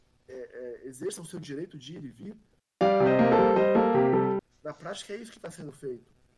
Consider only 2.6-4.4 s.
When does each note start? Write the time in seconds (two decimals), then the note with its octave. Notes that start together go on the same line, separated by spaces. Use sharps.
2.81 G3 D5 F5
3.00 C3
3.06 C5 D#5
3.19 A#3
3.32 A4 C5
3.38 G3
3.56 G3 C5 D#5
3.75 A#3 A4
3.94 C3 G4
4.12 G3 A4